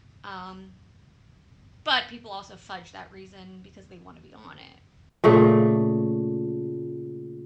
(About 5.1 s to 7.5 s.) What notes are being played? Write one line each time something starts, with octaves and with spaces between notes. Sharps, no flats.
A#2 C#3 A3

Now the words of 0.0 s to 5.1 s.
Um, but people also fudge that reason because they want to be on it.